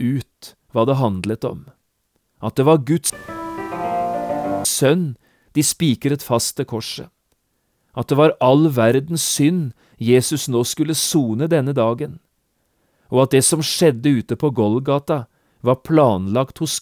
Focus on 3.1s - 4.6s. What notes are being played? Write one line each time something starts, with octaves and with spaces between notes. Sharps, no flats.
D5
E4
G4
F3
A#3
D4
D3
G2